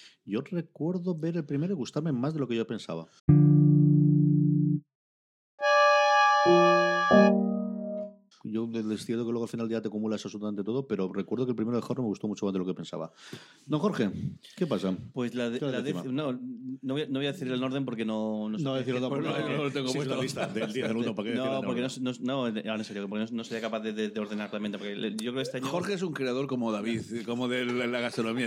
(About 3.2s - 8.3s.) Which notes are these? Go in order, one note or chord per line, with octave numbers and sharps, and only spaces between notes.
D3 F3
D5 G#5
F3
G3 A#3 D#5